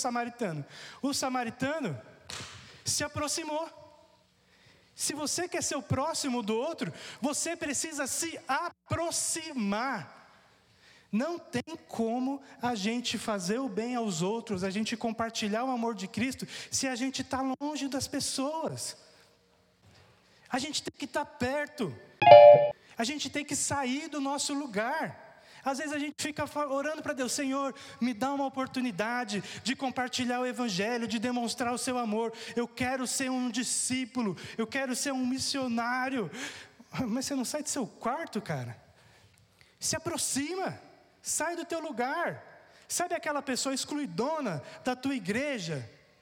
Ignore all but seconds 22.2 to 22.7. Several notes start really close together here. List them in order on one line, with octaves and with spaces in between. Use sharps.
G#5 F5 D5